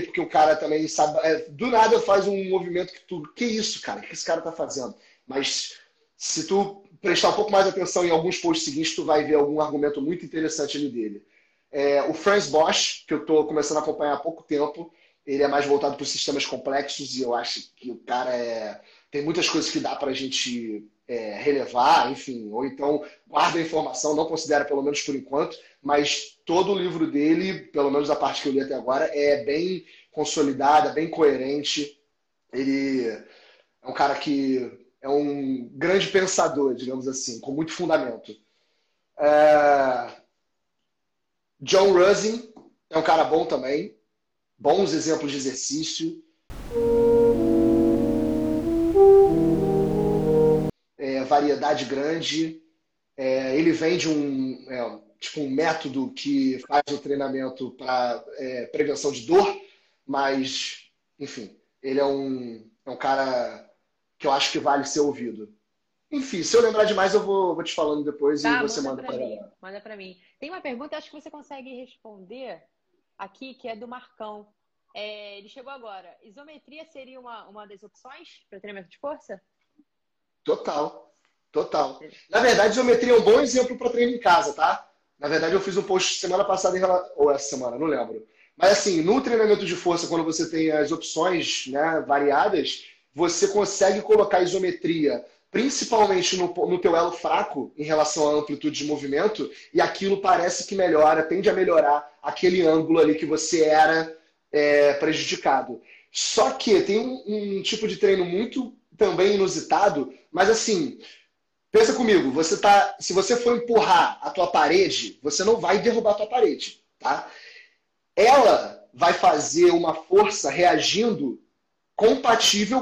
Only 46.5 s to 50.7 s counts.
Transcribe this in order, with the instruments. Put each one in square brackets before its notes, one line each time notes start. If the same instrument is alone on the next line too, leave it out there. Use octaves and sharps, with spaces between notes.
[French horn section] B2 A#3 C#4 A#4
E4
D#4
E4
G4
D#3 G3 B3 E4
G4
G#4
A#4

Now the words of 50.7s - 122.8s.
é, variedade grande. É, ele vem de um, é, tipo um método que faz o treinamento para é, prevenção de dor, mas, enfim, ele é um, é um cara que eu acho que vale ser ouvido. Enfim, se eu lembrar demais, eu vou, vou te falando depois tá, e você manda para mim. Manda para mim. Tem uma pergunta, acho que você consegue responder aqui, que é do Marcão. É, ele chegou agora. Isometria seria uma, uma das opções para treinamento de força? Total. Total. Na verdade, isometria é um bom exemplo para treino em casa, tá? Na verdade, eu fiz um post semana passada, em relação... ou essa semana, não lembro. Mas assim, no treinamento de força, quando você tem as opções né, variadas, você consegue colocar isometria principalmente no, no teu elo fraco em relação à amplitude de movimento, e aquilo parece que melhora, tende a melhorar aquele ângulo ali que você era é, prejudicado. Só que tem um, um tipo de treino muito também inusitado, mas assim, Pensa comigo, você tá, se você for empurrar a tua parede, você não vai derrubar a tua parede, tá? Ela vai fazer uma força reagindo compatível